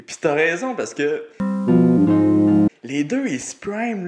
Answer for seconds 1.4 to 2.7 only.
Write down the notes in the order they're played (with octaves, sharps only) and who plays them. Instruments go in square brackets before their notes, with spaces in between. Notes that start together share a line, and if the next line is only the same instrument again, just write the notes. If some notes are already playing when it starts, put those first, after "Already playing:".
Already playing: [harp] G3 C4
[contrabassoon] B2 [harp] F3
[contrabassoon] G2
[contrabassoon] G#2 [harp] G#3 C4 D#4
[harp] F3